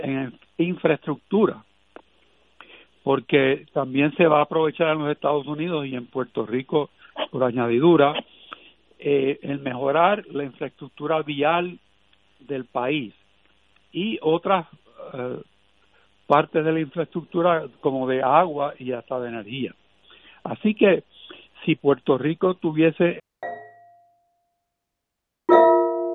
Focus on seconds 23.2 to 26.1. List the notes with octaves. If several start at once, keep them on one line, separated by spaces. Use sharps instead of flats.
F5
F4 A#4 E5 F5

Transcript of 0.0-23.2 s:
en infraestructura, porque también se va a aprovechar en los Estados Unidos y en Puerto Rico por añadidura eh, el mejorar la infraestructura vial del país y otras eh, partes de la infraestructura como de agua y hasta de energía. Así que si Puerto Rico tuviese